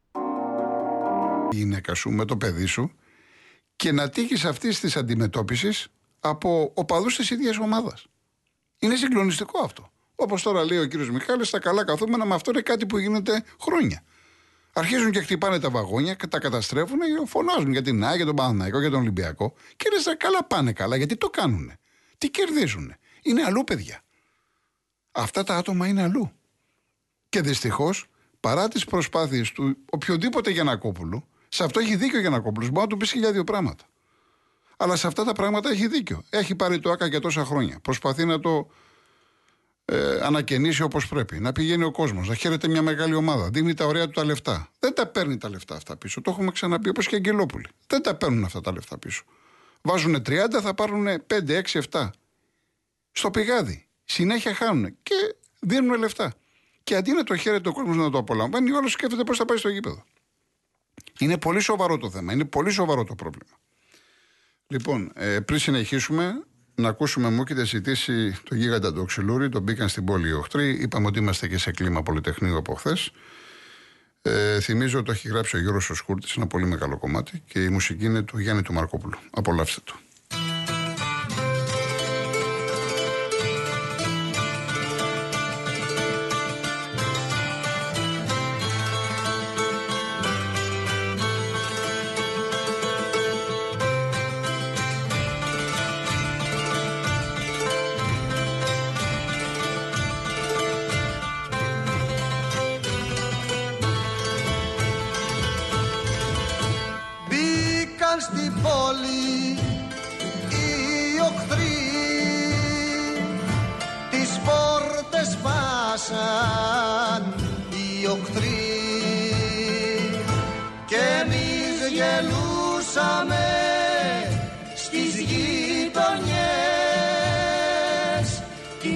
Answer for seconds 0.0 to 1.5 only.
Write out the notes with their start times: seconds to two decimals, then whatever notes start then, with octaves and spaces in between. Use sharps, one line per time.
0.15 F#3 A#3 C4 D4
0.36 A#2
0.58 F#3 A#3
0.79 D#3
1.01 G3 A#3
1.22 D#3 D4 E4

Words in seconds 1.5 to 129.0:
γυναίκα σου, με το παιδί σου και να τύχεις αυτής της αντιμετώπισης από οπαδούς της ίδιας ομάδας. Είναι συγκλονιστικό αυτό. Όπως τώρα λέει ο κύριος Μιχάλης, στα καλά καθούμενα, με αυτό είναι κάτι που γίνεται χρόνια. Αρχίζουν και χτυπάνε τα βαγόνια και τα καταστρέφουν και φωνάζουν για την ΑΕΚ, για τον Παναναϊκό, για τον Ολυμπιακό. Και λες, καλά πάνε καλά, γιατί το κάνουν. Τι κερδίζουν. Είναι αλλού, παιδιά. Αυτά τα άτομα είναι αλλού. Και δυστυχώς, παρά τις προσπάθειες του οποιοδήποτε Γιανακόπουλου, σε αυτό έχει δίκιο ο Γιανακόπουλος. Μπορεί να του πεις χιλιά δύο πράγματα. Αλλά σε αυτά τα πράγματα έχει δίκιο. Έχει πάρει το ΑΚΑ για τόσα χρόνια. Προσπαθεί να το ε, ανακαινήσει όπως πρέπει. Να πηγαίνει ο κόσμος, να χαίρεται μια μεγάλη ομάδα. Δίνει τα ωραία του τα λεφτά. Δεν τα παίρνει τα λεφτά αυτά πίσω. Το έχουμε ξαναπεί όπως και Αγγελόπουλοι. Δεν τα παίρνουν αυτά τα λεφτά πίσω. Βάζουν 30, θα πάρουν 5, 6, 7. Στο πηγάδι. Συνέχεια χάνουν και δίνουν λεφτά. Και αντί να το χαίρεται ο κόσμος να το απολαμβάνει, όλο σκέφτεται πώς θα πάει στο γήπεδο. Είναι πολύ σοβαρό το θέμα. Είναι πολύ σοβαρό το πρόβλημα. Λοιπόν, ε, πριν συνεχίσουμε, να ακούσουμε μου έχετε ζητήσει το γίγαντα του Ξυλούρη, τον μπήκαν στην πόλη οι οχτροί. Είπαμε ότι είμαστε και σε κλίμα Πολυτεχνείου από χθες. Ε, θυμίζω ότι το έχει γράψει ο Γιώργος Σκούρτης, ένα πολύ μεγάλο κομμάτι και η μουσική είναι του Γιάννη του Μαρκόπουλου. Απολαύστε το. Σπάσαν οι οχθροί και εμείς γελούσαμε στις γειτονιές την